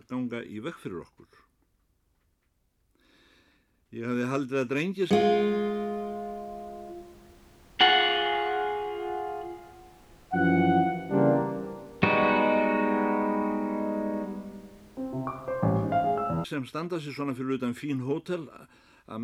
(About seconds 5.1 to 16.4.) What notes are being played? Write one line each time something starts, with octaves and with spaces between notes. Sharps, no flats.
G#3 F4
F4 G#4 F#5
F#2 E3 F3 F#5
C#3 E3 G3 A#3 C4 D4
G3 G#3 B3 D#4 F#4
C4
C3
D6
C5
A1
G#2
F5
G#4
E6
E2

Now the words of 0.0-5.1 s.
að ganga í vekk fyrir okkur. Ég hafði haldið að drengir